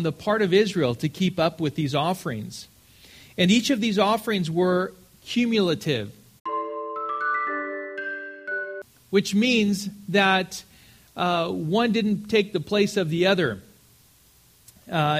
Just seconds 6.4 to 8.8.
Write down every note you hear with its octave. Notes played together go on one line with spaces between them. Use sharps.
E4 A4 D5 C6
E6
D6
F#6
B6
D4 G4 D5 A6
G6
G4 D5 F#6